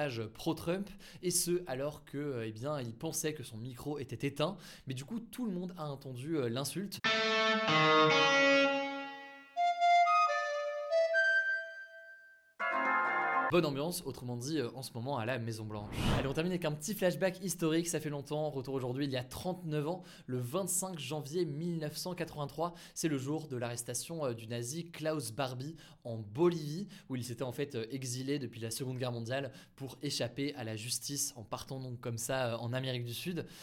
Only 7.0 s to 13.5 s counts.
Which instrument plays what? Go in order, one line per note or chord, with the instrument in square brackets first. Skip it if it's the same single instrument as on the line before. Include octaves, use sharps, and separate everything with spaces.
[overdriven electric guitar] A3
D#3
C#4
[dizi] F5
F5
D#6
D5
E5
G6
[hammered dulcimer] B4 C#5 E5 F5
A3 C4 D#4 F4
B3 G#4 A4
D#3 F4 F5 C#6
B4 C#5
C4 A5 C6